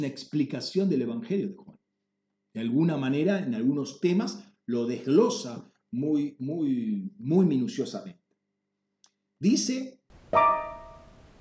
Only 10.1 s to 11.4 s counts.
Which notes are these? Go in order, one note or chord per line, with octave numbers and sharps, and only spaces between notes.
D#5 E5 A#5 D6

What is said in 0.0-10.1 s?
una explicación del Evangelio de Juan. De alguna manera, en algunos temas, lo desglosa muy, muy, muy minuciosamente. Dice,